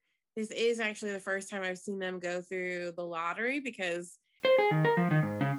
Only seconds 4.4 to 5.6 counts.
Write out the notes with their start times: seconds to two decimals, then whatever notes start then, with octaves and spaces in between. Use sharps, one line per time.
4.45 C5
4.58 G#4
4.71 D#3
4.85 A#4
4.97 F3
5.11 D#3
5.23 G#2
5.41 C#3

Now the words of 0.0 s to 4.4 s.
This is actually the first time I've seen them go through the lottery because